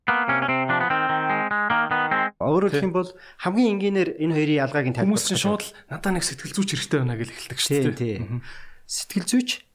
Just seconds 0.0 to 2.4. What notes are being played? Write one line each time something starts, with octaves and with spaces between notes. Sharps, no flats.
A#3 B3
C3 C#4
C#4
C3 C4
F3 D4
B3
D#3 C4
D#3
G#3
G#3
D#3 A#3
D#3 B3
G#3 C4